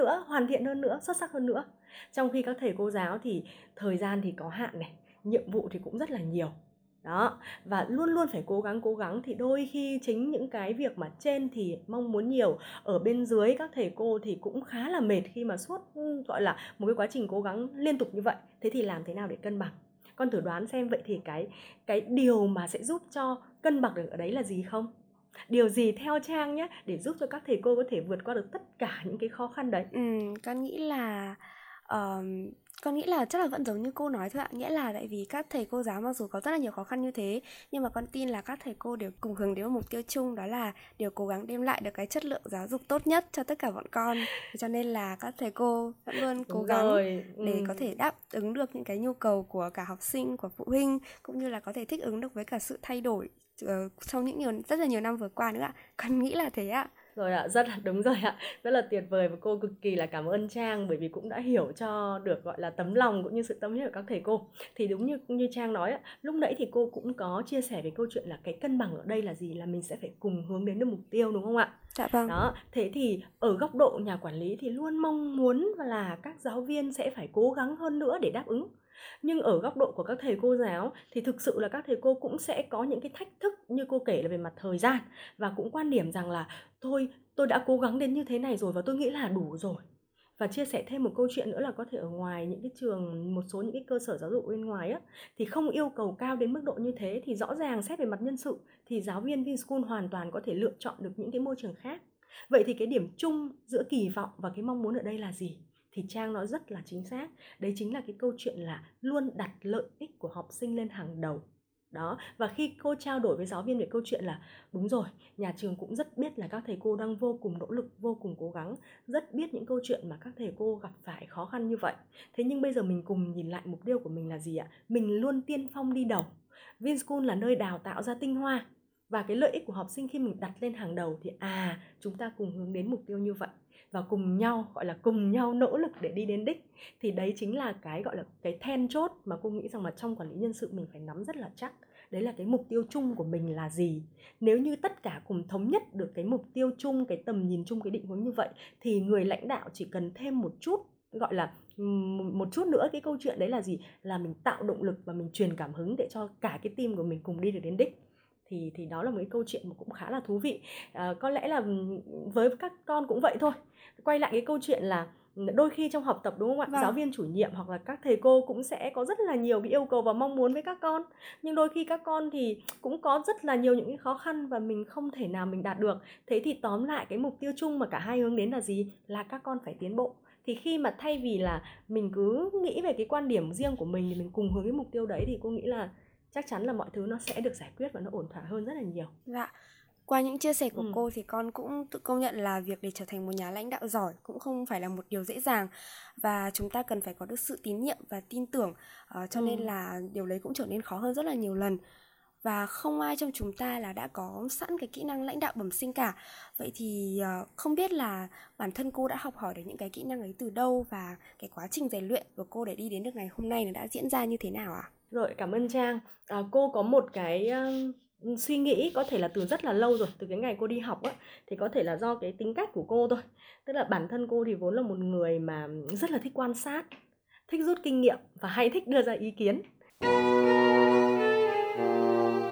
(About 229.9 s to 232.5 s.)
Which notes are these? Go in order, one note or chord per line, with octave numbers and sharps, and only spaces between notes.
B2 B4
A#4
B4
A4
G#4
A#2 G4